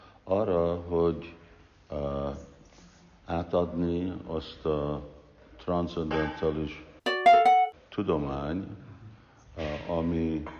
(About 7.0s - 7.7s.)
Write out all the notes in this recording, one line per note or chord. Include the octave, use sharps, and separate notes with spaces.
F#4 D5
F5
A4
F#5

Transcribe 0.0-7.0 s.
arra, hogy uh, átadni azt a transzendentális